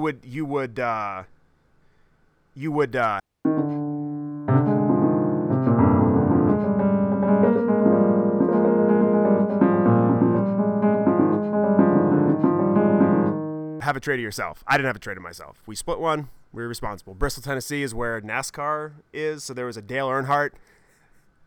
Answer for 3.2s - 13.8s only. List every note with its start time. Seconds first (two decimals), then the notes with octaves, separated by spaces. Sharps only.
3.45 D#3
3.57 D3
4.48 C3
4.53 D3
4.66 G#3
4.78 G#3
4.89 F3
5.02 D#3
5.50 C3
5.66 A#2
5.79 F2
5.82 G2
5.99 F2
6.15 D3
6.31 F3
6.47 G#3
6.64 G3
6.79 G3
7.12 G3
7.22 G3
7.28 G#3
7.43 A#3
7.56 A#3
7.68 G#3
7.80 G#3
7.86 F3
7.92 G3
8.40 F3
8.49 A#3
8.53 G#3
8.65 A#3
8.77 G#3
8.89 G#3
9.01 G#3
9.13 G#3
9.25 G3
9.37 G#3
9.49 G3
9.61 F3
9.74 G3
9.85 A#2
10.09 F3
10.21 F3
10.34 G3
10.58 G#3
10.82 G#3
10.94 G#3
11.07 F3
11.19 D#3
11.31 G#3
11.53 G#3
11.63 G3
11.79 F3
11.89 D3
11.95 D#3
12.11 D3
12.27 D#3
12.44 F3
12.59 G3
12.75 G#3
12.88 G3
13.00 F3
13.12 D#3